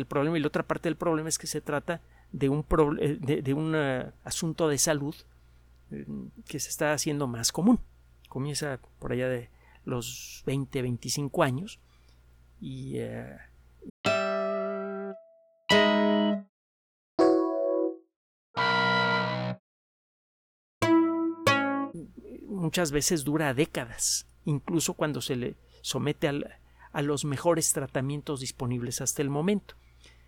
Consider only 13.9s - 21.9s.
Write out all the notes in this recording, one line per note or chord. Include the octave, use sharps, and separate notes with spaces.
G3 E5
G#3 D#4 D#5 E5 B5
E4 F#4 B4 C#5
B1 A#4 B5
E4
C#4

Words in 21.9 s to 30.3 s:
muchas veces dura décadas, incluso cuando se le somete a los mejores tratamientos disponibles hasta el momento.